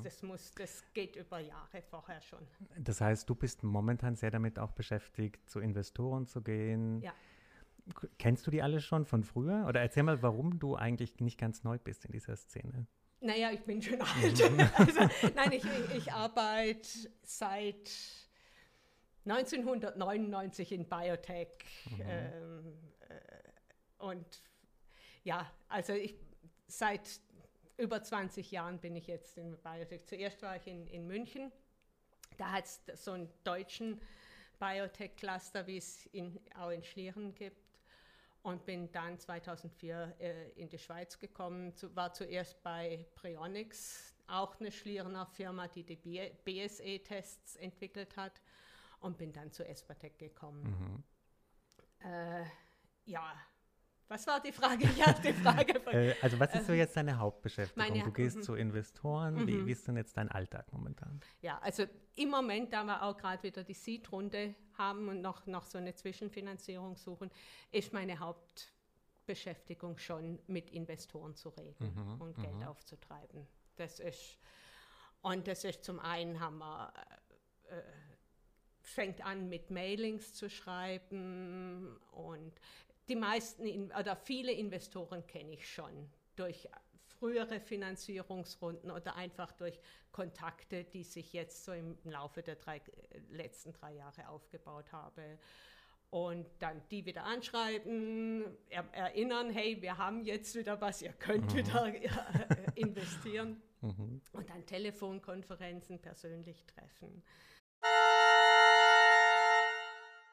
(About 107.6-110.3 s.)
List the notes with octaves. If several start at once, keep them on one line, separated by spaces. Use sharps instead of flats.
A4 F5 A#5 F6 F#6